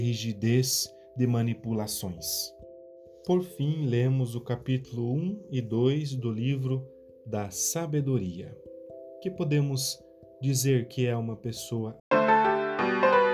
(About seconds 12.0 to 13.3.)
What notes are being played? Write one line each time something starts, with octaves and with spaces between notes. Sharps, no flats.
D3 A3 C5
A4
G4
B2 G3
C5
B4